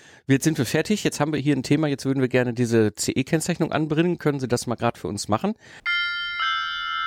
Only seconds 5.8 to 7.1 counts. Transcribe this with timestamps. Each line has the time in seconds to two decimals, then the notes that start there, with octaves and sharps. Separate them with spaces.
5.86 F6 A6 C7
6.40 E6 G6 C7